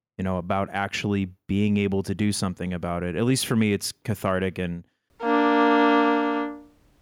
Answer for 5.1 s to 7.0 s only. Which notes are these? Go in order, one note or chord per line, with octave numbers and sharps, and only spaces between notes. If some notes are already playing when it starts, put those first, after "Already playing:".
A#3 D4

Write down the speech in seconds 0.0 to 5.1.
you know about actually being able to do something about it. At least for me it's cathartic and